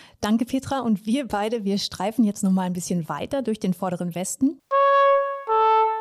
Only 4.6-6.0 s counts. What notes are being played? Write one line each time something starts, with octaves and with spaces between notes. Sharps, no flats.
C#5
A4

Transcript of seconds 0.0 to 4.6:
Danke, Petra. Und wir beide, wir streifen jetzt noch mal ein bisschen weiter durch den vorderen Westen.